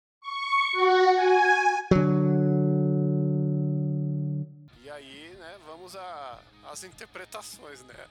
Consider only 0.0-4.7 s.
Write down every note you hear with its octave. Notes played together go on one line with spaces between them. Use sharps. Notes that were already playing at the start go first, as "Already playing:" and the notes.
C#6
F#4
G#5
D3 F#3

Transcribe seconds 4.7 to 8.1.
E aí, né, vamos a- às interpretações, né?